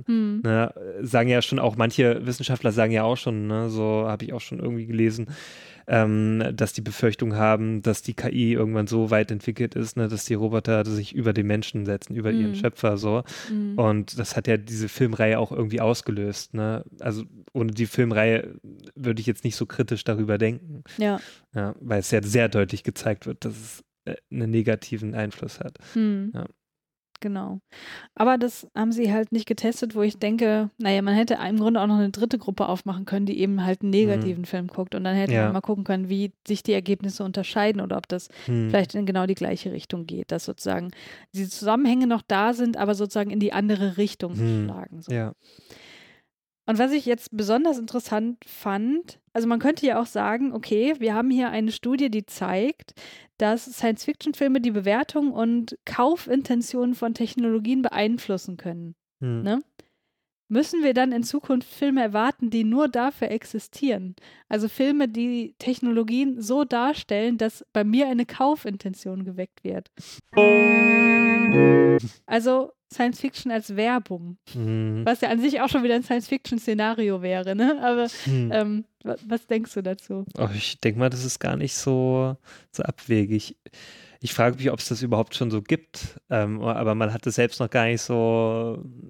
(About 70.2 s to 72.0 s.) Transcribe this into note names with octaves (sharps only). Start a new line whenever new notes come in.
G#3 A#3 D#7
C#3 F4 A#4